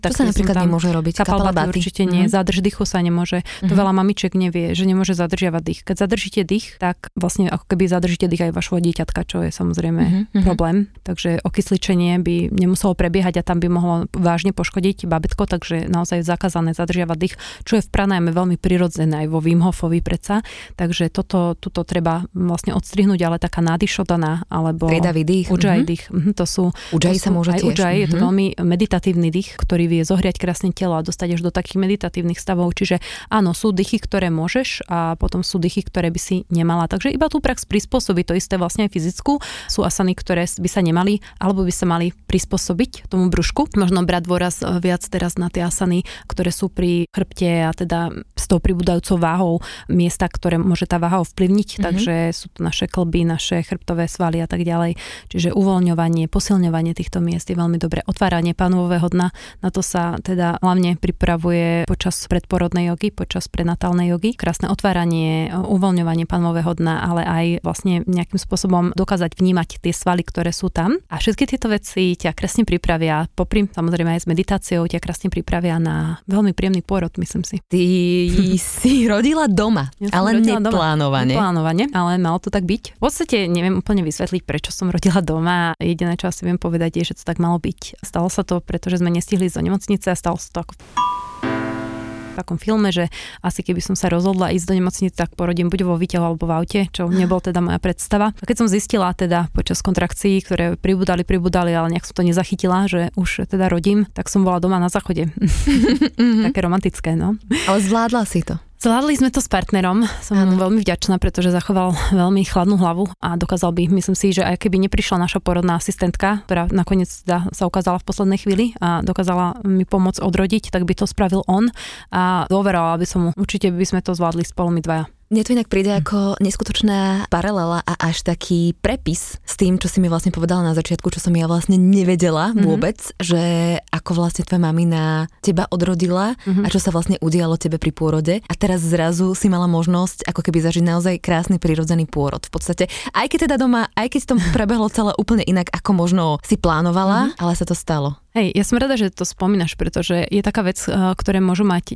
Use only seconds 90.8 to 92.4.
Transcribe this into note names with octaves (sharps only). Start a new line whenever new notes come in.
B5 C6 D6
A2 C3